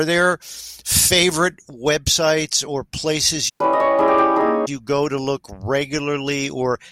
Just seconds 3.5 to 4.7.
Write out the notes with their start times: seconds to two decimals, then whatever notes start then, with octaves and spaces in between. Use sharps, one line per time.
3.60 G3 C#4 E4 B4
3.73 D#5
3.80 C#5
3.98 G3 C#4 E4 G#4
4.08 G4
4.18 G4
4.36 A#3 D#4 G#4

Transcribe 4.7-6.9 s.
you go to look regularly, or